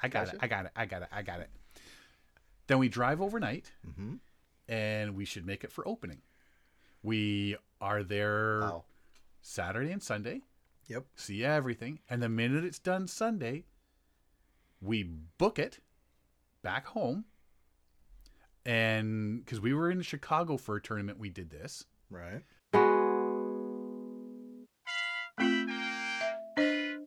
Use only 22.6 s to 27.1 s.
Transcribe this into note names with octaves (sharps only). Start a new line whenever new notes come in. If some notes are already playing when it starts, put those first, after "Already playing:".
G#3 B3 F#4
F5 B5
A3 C4 F4 E5 G5 B5
A#3 G5
E5
D4 F4 B4 C5 D#5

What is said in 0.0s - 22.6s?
I got it. I got it. I got it. I got it. Then we drive overnight, Mm-hmm. and we should make it for opening. We are there Wow. Saturday and Sunday. Yep. See everything, and the minute it's done Sunday, we book it back home. And because we were in Chicago for a tournament, we did this. Right.